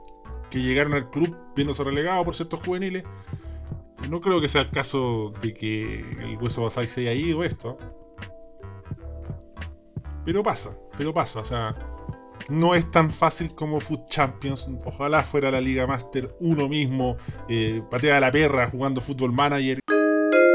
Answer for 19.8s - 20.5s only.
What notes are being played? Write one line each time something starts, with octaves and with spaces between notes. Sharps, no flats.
D#4 G#4 D#5
F4 C5 D#5